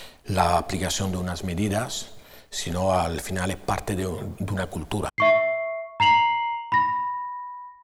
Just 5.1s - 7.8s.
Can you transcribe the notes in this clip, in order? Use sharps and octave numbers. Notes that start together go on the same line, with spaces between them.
E5 C#6 C7
A#5 C7 F7 F#7
B5 A#6